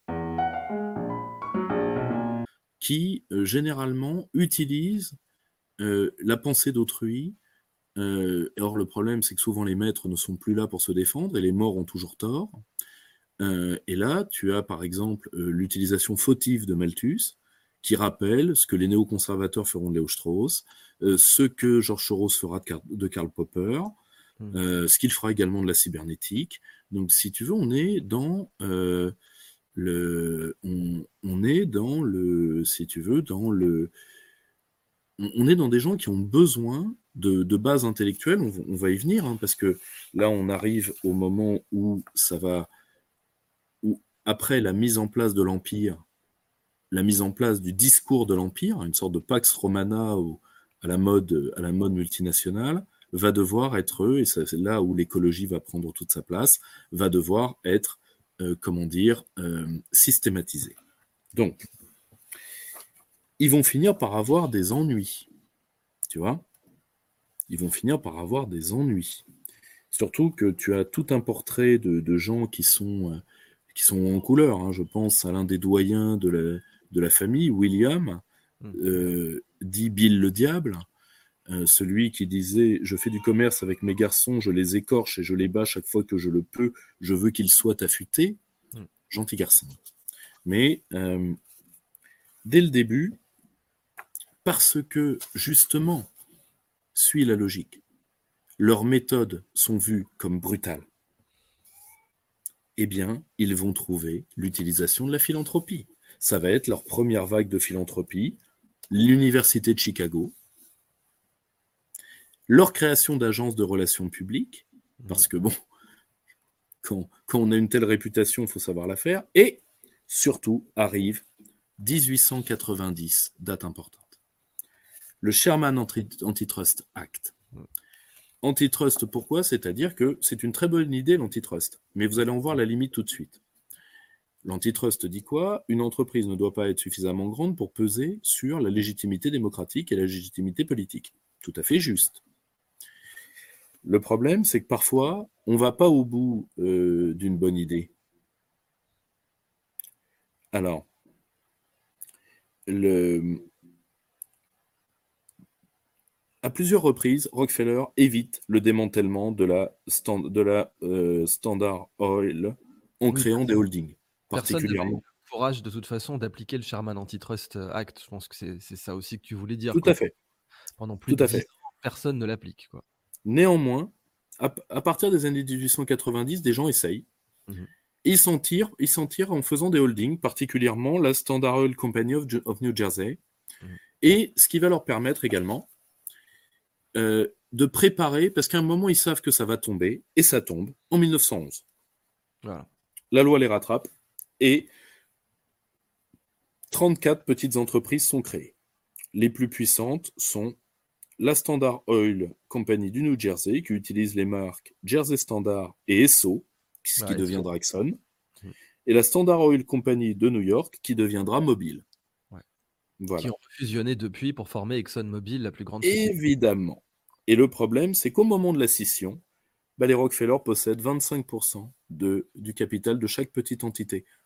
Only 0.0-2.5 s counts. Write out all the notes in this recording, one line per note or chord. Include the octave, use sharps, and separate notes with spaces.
E2
F#5
F5
G#3
A#1
B5
C#6
F#3
A#1
B1
A#2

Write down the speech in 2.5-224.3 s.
qui, euh, généralement, utilisent euh, la pensée d'autrui. Euh, or, le problème, c'est que souvent, les maîtres ne sont plus là pour se défendre et les morts ont toujours tort. et là, tu as, par exemple, l'utilisation fautive de Malthus, qui rappelle ce que les néoconservateurs feront de Léo Strauss, ce que George Soros fera de Karl Popper. Euh, ce qu'il fera également de la cybernétique. Donc, si tu veux, on est dans euh, le, on, est dans le, si tu veux, dans le, on, est dans des gens qui ont besoin de, de base intellectuelle. On, va y venir, hein, parce que là, on arrive au moment où ça va, où après la mise en place de l'empire, la mise en place du discours de l'empire, une sorte de pax romana à la mode, à la mode multinationale va devoir être, et c'est là où l'écologie va prendre toute sa place, va devoir être, euh, comment dire, euh, systématisé. Donc, ils vont finir par avoir des ennuis. Tu vois? Ils vont finir par avoir des ennuis. Surtout que tu as tout un portrait de, gens qui sont, euh, qui sont en couleur. Hein. Je pense à l'un des doyens de la, de la famille, William, mmh. dit Bill le Diable, euh, celui qui disait Je fais du commerce avec mes garçons, je les écorche et je les bats chaque fois que je le peux, je veux qu'ils soient affûtés. Hmm. Gentil garçon. Mais euh, dès le début, parce que justement, suit la logique, leurs méthodes sont vues comme brutales, eh bien, ils vont trouver l'utilisation de la philanthropie. Ça va être leur première vague de philanthropie, l'Université de Chicago, leur création d'agences de relations publiques, parce que bon, quand, on a une telle réputation, il faut savoir la faire, et surtout arrive 1890, date importante. Le Sherman Antitrust Act. Antitrust, pourquoi? C'est-à-dire que c'est une très bonne idée l'antitrust, mais vous allez en voir la limite tout de suite. l'antitrust dit quoi? Une entreprise ne doit pas être suffisamment grande pour peser sur la légitimité démocratique et la légitimité politique. Tout à fait juste. Le problème, c'est que parfois, on ne va pas au bout euh, d'une bonne idée. Alors, à plusieurs reprises, Rockefeller évite le démantèlement de la, euh, Standard Oil en créant des holdings, particulièrement. le courage de toute façon d'appliquer le Sherman Antitrust Act. Je pense que c'est ça aussi que tu voulais dire. Tout à fait. Pendant plus de fait. personne ne l'applique. Néanmoins, à, partir des années 1890, des gens essayent. Mmh ils s'en tirent, en faisant des holdings, particulièrement la Standard Oil Company of, New Jersey, mmh. et ce qui va leur permettre également euh, de préparer, parce qu'à un moment ils savent que ça va tomber, et ça tombe en 1911. La loi les rattrape, et 34 petites entreprises sont créées. Les plus puissantes sont la Standard Oil Company du New Jersey, qui utilise les marques Jersey Standard et Esso, ce qui deviendra Exxon, mm. et la Standard Oil Company de New York, qui deviendra Mobil. Qui ont fusionné depuis pour former ExxonMobil, la plus grande. Évidemment. Et le problème, c'est qu'au moment de la scission, bah, les Rockefeller possèdent 25% de, du capital de chaque petite entité.